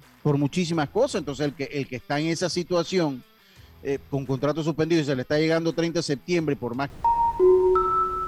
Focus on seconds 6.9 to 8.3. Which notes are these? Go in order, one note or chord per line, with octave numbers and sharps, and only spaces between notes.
A#5
F#4
E6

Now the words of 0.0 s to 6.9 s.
por muchísimas cosas. Entonces el que, el que está en esa situación eh, con contrato suspendido y se le está llegando 30 de septiembre y por más